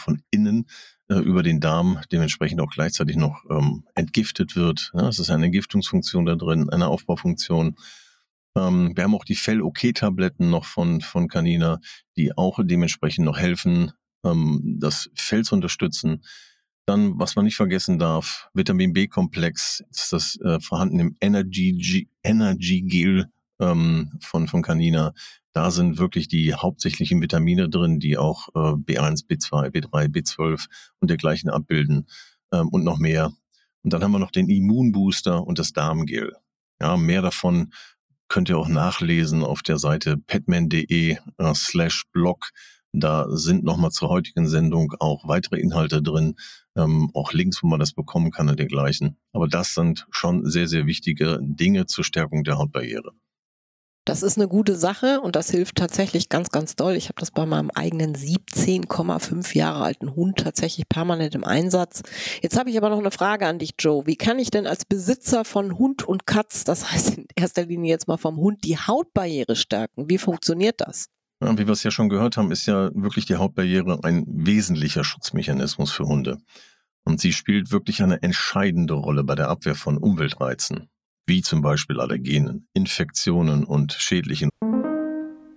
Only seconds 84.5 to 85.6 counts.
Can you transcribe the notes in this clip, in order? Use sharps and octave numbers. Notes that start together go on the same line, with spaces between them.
A3
C4
D#4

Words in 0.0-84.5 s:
von innen äh, über den Darm dementsprechend auch gleichzeitig noch ähm, entgiftet wird. Ja, es ist eine Entgiftungsfunktion da drin, eine Aufbaufunktion. Ähm, wir haben auch die Fell-OK-Tabletten noch von, von Canina, die auch dementsprechend noch helfen, ähm, das Fell zu unterstützen. Dann, was man nicht vergessen darf, Vitamin B-Komplex ist das äh, vorhanden im Energy, Energy Gel ähm, von, von Canina. Da sind wirklich die hauptsächlichen Vitamine drin, die auch äh, B1, B2, B3, B12 und dergleichen abbilden ähm, und noch mehr. Und dann haben wir noch den Immunbooster und das Darmgel. Ja, mehr davon könnt ihr auch nachlesen auf der Seite petman.de äh, slash blog. Da sind nochmal zur heutigen Sendung auch weitere Inhalte drin, ähm, auch Links, wo man das bekommen kann und dergleichen. Aber das sind schon sehr, sehr wichtige Dinge zur Stärkung der Hautbarriere. Das ist eine gute Sache und das hilft tatsächlich ganz, ganz doll. Ich habe das bei meinem eigenen 17,5 Jahre alten Hund tatsächlich permanent im Einsatz. Jetzt habe ich aber noch eine Frage an dich, Joe. Wie kann ich denn als Besitzer von Hund und Katz, das heißt in erster Linie jetzt mal vom Hund, die Hautbarriere stärken? Wie funktioniert das? Ja, wie wir es ja schon gehört haben, ist ja wirklich die Hautbarriere ein wesentlicher Schutzmechanismus für Hunde. Und sie spielt wirklich eine entscheidende Rolle bei der Abwehr von Umweltreizen wie zum Beispiel Allergenen, Infektionen und schädlichen